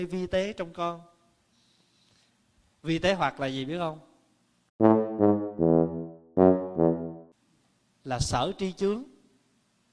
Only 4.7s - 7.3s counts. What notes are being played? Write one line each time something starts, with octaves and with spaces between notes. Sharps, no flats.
A2
G#2
E2
F#2
E2